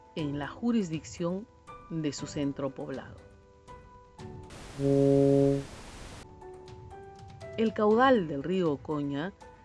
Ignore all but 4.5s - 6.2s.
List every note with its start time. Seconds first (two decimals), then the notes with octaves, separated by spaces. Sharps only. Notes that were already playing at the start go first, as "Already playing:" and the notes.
4.77 C#3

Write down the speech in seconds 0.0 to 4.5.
en la jurisdicción de su centro poblado.